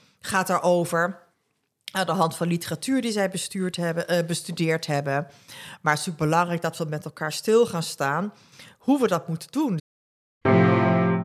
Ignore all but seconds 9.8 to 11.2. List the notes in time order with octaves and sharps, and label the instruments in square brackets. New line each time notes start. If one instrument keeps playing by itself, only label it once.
[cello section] A2 F3 [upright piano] C3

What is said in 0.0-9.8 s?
gaat daarover aan de hand van literatuur die zij bestuurd hebben, eh, bestudeerd hebben. Maar het is natuurlijk belangrijk dat we met elkaar stil gaan staan. Hoe we dat moeten doen.